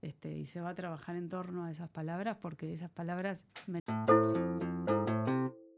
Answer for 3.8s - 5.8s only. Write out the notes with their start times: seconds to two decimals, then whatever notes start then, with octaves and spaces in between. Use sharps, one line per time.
3.88 A2
4.08 A2 E4 A4 C5
4.35 F2
4.61 F2
4.87 G#2 E4 A4 C5
5.07 A2
5.27 C3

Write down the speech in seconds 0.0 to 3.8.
Este, y se va a trabajar en torno a esas palabras porque esas palabras me